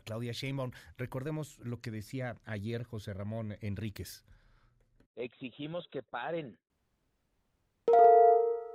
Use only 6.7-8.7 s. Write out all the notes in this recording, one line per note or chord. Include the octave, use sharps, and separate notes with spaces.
A#4
F5
A4
A#4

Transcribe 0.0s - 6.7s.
Claudia Sheinbaum. Recordemos lo que decía ayer José Ramón Enríquez. Exigimos que paren,